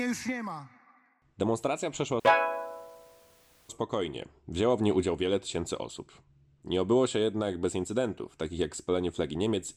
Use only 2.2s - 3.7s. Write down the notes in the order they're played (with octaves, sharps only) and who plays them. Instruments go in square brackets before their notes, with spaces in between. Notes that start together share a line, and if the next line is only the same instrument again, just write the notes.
[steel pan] B4 C#5 E5 G#5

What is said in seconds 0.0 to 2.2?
już nie ma. Demonstracja przeszła